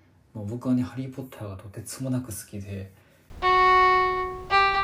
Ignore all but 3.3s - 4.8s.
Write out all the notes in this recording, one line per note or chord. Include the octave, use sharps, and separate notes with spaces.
F#4
G4